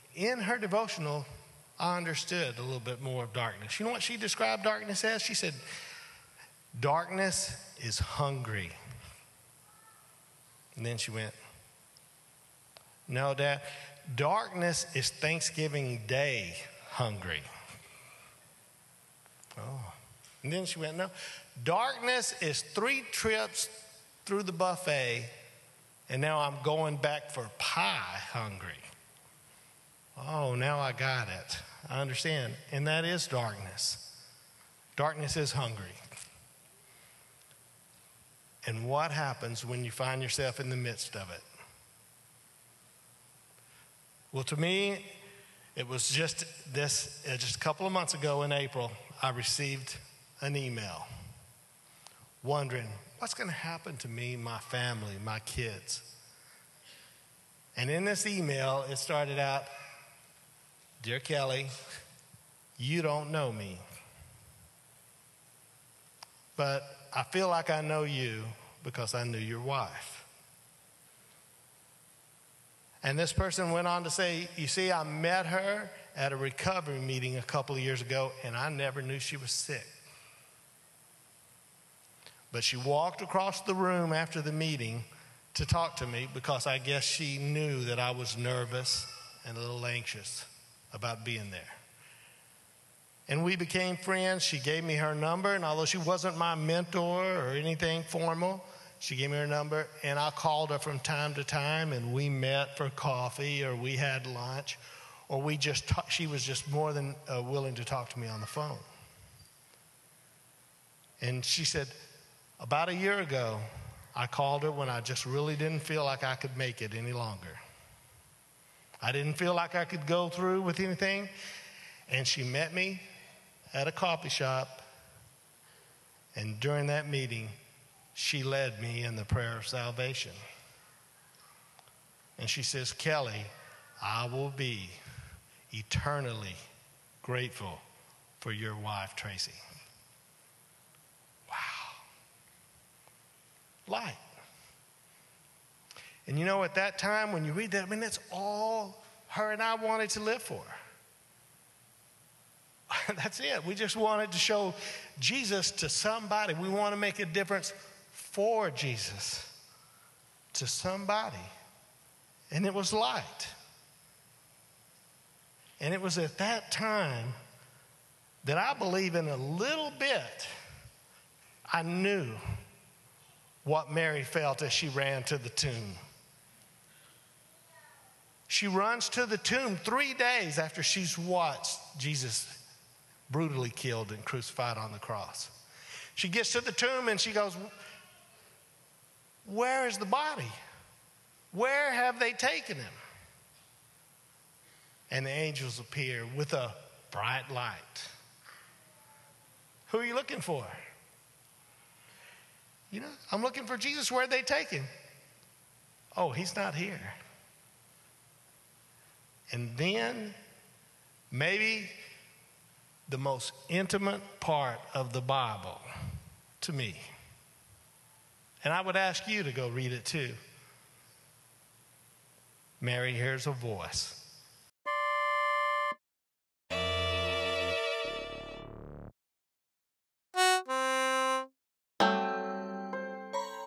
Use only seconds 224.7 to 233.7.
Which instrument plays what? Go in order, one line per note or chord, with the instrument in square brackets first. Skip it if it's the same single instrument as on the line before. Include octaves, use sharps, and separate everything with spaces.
[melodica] D5 C6
[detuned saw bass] F2 [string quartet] A#4 D5 E5
[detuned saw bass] D1
[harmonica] F#4
C4
[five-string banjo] F#3 A3 [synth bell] G3 [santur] C4 A4 G5
[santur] C5
[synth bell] C#5 A#5 B5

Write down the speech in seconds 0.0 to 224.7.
in her devotional, I understood a little bit more of darkness. You know what she described darkness as? She said, Darkness is hungry. And then she went, No, Dad, darkness is Thanksgiving Day hungry. Oh. And then she went, No, darkness is three trips through the buffet and now I'm going back for pie hungry. Oh, now I got it. I understand. And that is darkness. Darkness is hungry. And what happens when you find yourself in the midst of it? Well, to me, it was just this, uh, just a couple of months ago in April, I received an email wondering what's going to happen to me, my family, my kids. And in this email, it started out Dear Kelly, you don't know me. But I feel like I know you because I knew your wife. And this person went on to say, You see, I met her at a recovery meeting a couple of years ago, and I never knew she was sick. But she walked across the room after the meeting to talk to me because I guess she knew that I was nervous and a little anxious about being there. And we became friends. She gave me her number, and although she wasn't my mentor or anything formal, she gave me her number, and I called her from time to time, and we met for coffee, or we had lunch, or we just talk, she was just more than uh, willing to talk to me on the phone. And she said, about a year ago, I called her when I just really didn't feel like I could make it any longer. I didn't feel like I could go through with anything. And she met me at a coffee shop. And during that meeting, she led me in the prayer of salvation. And she says, Kelly, I will be eternally grateful for your wife, Tracy. Wow. Light. And you know, at that time, when you read that, I mean, that's all her and I wanted to live for. that's it. We just wanted to show Jesus to somebody. We want to make a difference for Jesus to somebody. And it was light. And it was at that time that I believe in a little bit, I knew what Mary felt as she ran to the tomb. She runs to the tomb three days after she's watched Jesus brutally killed and crucified on the cross. She gets to the tomb and she goes, Where is the body? Where have they taken him? And the angels appear with a bright light. Who are you looking for? You know, I'm looking for Jesus. Where'd they take him? Oh, he's not here. And then, maybe the most intimate part of the Bible to me. And I would ask you to go read it too. Mary hears a voice